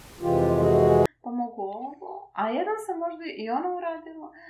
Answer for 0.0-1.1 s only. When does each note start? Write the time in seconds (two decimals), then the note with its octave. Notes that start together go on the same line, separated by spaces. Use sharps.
0.21 F2 C3 E3 G#3 F4 G4
0.59 F#4 G#4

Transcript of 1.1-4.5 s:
pa mogu ovo, a jedan sam možda i ona uradila,